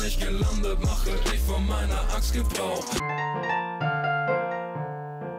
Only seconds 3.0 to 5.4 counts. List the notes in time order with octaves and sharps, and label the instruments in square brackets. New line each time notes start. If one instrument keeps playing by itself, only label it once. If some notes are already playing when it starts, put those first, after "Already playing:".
Already playing: [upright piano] D3 [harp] C6
[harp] A5
A#5
[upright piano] F3 A#3
[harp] A#5
A5
[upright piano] D3 [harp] F5
[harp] F5
[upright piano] F3 A#3 [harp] C5
[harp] A#5
[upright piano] D3
F3 A#3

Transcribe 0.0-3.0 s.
ich gelandet, mache ich von meiner Axt Gebrauch.